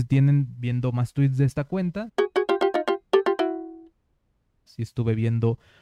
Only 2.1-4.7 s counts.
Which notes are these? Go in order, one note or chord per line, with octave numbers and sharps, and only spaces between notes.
F#4 G#4
F#4 G#4
F4 G4
F4 G4
D#4 F4
F4 G4
G4 A4
F4 G4
E4 F#4